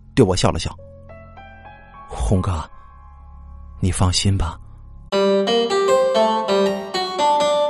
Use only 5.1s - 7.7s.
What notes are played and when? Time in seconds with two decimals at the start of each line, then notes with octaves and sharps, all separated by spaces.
5.13 G3
5.47 A#3
5.70 G4
5.88 C5
6.15 A3
6.48 G3
6.66 A#5
6.94 F#4
7.19 D4
7.40 D4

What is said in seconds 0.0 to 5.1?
对我笑了笑：“红哥。”你放心吧，